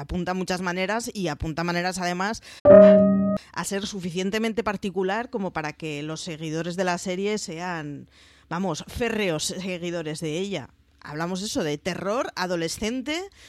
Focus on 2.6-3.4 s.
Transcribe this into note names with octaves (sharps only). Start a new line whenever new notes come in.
D5
G3 D#5
G3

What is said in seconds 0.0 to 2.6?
apunta muchas maneras y apunta maneras además